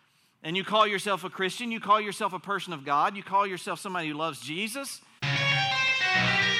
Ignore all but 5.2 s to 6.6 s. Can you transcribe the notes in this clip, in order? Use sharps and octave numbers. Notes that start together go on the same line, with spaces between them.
C#3
C#5
G5
C5
C5
F#4
B1
G4
A#4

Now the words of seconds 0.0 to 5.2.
And you call yourself a Christian, you call yourself a person of God, you call yourself somebody who loves Jesus,